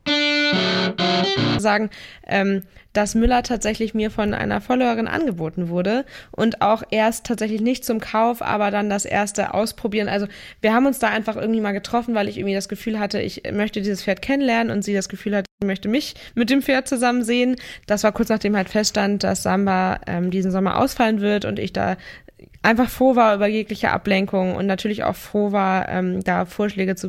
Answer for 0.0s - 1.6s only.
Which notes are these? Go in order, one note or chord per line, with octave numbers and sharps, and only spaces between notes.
D4
F#3 A3
F#3 F4
G4
A#2 D3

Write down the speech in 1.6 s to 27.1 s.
sagen, ähm, dass Müller tatsächlich mir von einer Followerin angeboten wurde und auch erst tatsächlich nicht zum Kauf, aber dann das erste ausprobieren. Also wir haben uns da einfach irgendwie mal getroffen, weil ich irgendwie das Gefühl hatte, ich möchte dieses Pferd kennenlernen und sie das Gefühl hat, ich möchte mich mit dem Pferd zusammen sehen. Das war kurz nachdem halt feststand, dass Samba ähm, diesen Sommer ausfallen wird und ich da einfach froh war über jegliche Ablenkung und natürlich auch froh war, ähm, da Vorschläge zu